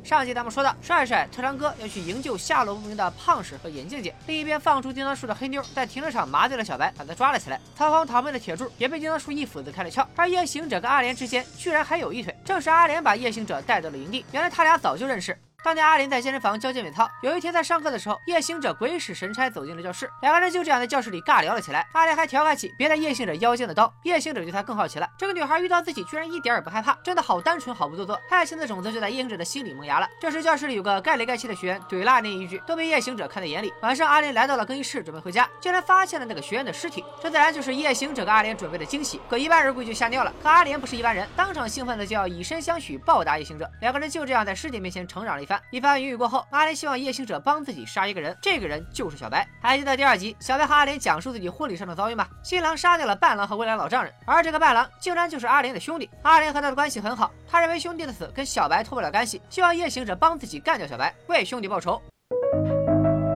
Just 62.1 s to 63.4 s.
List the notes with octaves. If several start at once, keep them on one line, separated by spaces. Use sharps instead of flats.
B4
C#5
G#1 D#5
C#5
G#1 E5
E5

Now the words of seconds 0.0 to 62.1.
上集咱们说到，帅帅、特长哥要去营救下落不明的胖婶和眼镜姐。另一边放出叮当叔的黑妞，在停车场麻醉了小白，把他抓了起来。仓皇逃命的铁柱也被叮当叔一斧子开了窍。而夜行者跟阿莲之间居然还有一腿，正是阿莲把夜行者带到了营地。原来他俩早就认识。当年阿林在健身房教健美操，有一天在上课的时候，夜行者鬼使神差走进了教室，两个人就这样在教室里尬聊了起来。阿林还调侃起别带夜行者腰间的刀，夜行者对他更好奇了。这个女孩遇到自己居然一点也不害怕，真的好单纯，好不做作。爱情的种子就在夜行者的心里萌芽了。这时教室里有个盖里盖气的学员怼了阿林一句，都被夜行者看在眼里。晚上阿林来到了更衣室准备回家，竟然发现了那个学员的尸体。这自然就是夜行者给阿莲准备的惊喜。可一般人估计就吓尿了，可阿莲不是一般人，当场兴奋的就要以身相许报答夜行者。两个人就这样在尸体面前成长了一一番。一番云雨过。后，阿莲希望夜行者帮自己杀一个人，这个人就是小白。还记得第二集，小白和阿莲讲述自己婚礼上的遭遇吗？新郎杀掉了伴郎和未来老丈人，而这个伴郎竟然就是阿莲的兄弟。阿莲和他的关系很好，他认为兄弟的死跟小白脱不了干系，希望夜行者帮自己干掉小白，为兄弟报仇。